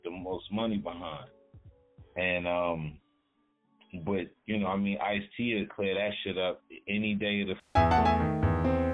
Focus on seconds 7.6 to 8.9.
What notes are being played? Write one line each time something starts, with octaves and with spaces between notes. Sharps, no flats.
E2 E5 G#5
F#5 A5
A3
E5 G#5
D#3
E2
C4